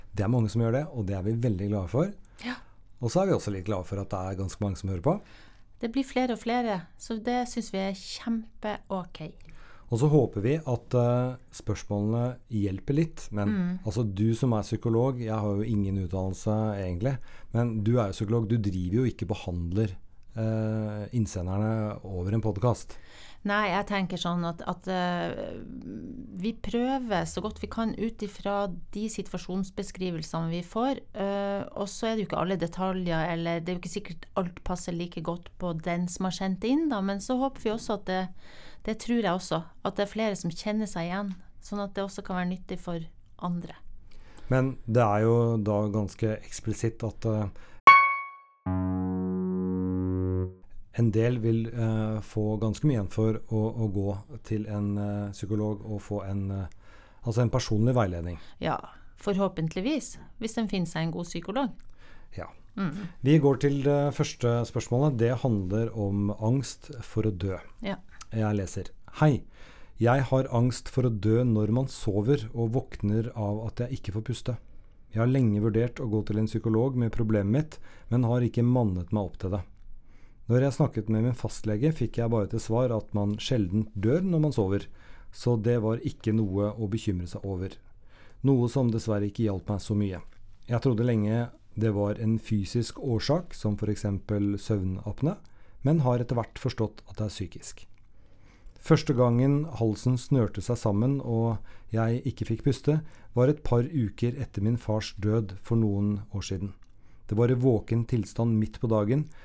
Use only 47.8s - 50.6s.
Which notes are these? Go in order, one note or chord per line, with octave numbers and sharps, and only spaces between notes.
C#6
F#2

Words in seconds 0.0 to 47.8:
det er mange som gjør det, og det er vi veldig glade for. Ja. Og så er vi også litt glade for at det er ganske mange som hører på. Det blir flere og flere, så det syns vi er kjempe-ok. Og så håper vi at uh, spørsmålene hjelper litt. Men mm. altså, du som er psykolog, jeg har jo ingen utdannelse egentlig, men du er jo psykolog. Du driver jo ikke behandler uh, innsenderne over en podkast? Nei, jeg tenker sånn at, at uh, vi prøver så godt vi kan ut ifra de situasjonsbeskrivelsene vi får. Uh, og så er det jo ikke alle detaljer, eller det er jo ikke sikkert alt passer like godt på den som har sendt inn, da. Men så håper vi også at det, det tror jeg også, at det er flere som kjenner seg igjen. Sånn at det også kan være nyttig for andre. Men det er jo da ganske eksplisitt at uh,